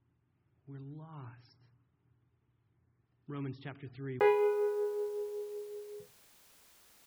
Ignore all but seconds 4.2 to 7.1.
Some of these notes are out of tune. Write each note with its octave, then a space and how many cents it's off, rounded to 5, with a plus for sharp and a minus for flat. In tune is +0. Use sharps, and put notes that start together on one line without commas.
G#4 +0 B4 -10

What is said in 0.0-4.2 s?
We're lost. Romans chapter 3.